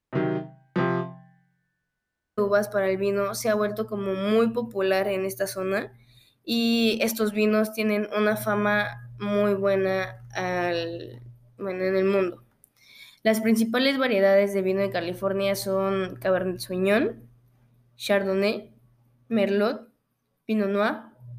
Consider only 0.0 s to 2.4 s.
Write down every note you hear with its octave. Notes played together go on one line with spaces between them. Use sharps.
C3 D#3 F#3
C3 F3